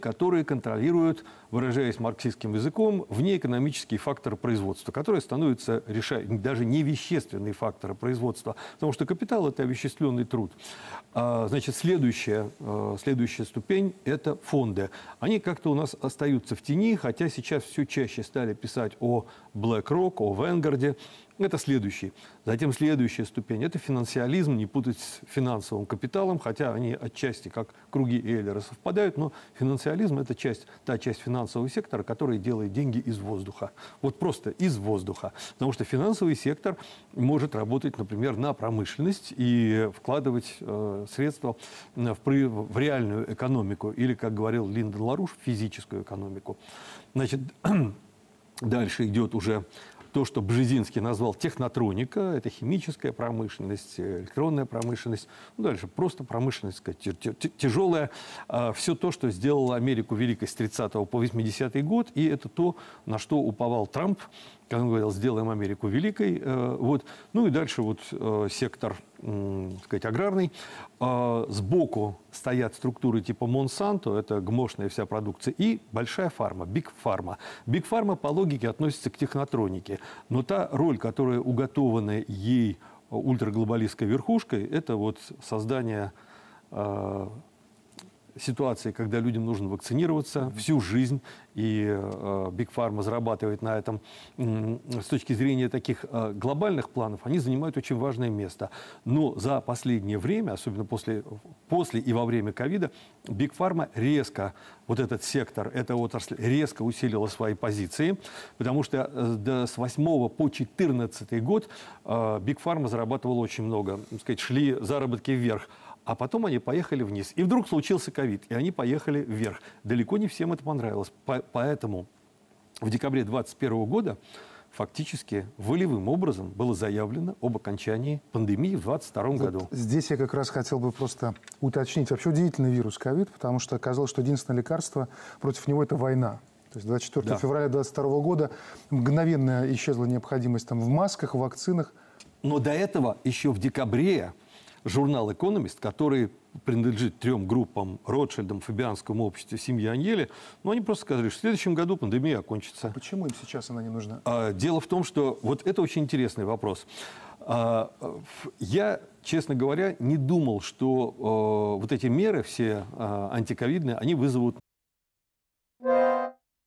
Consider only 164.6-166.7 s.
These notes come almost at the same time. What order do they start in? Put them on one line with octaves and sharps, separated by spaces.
B3 C5 F5 D#5 C4